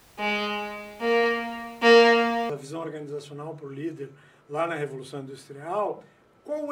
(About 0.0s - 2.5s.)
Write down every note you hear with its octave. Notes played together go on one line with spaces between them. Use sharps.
G#3
A#3
A#3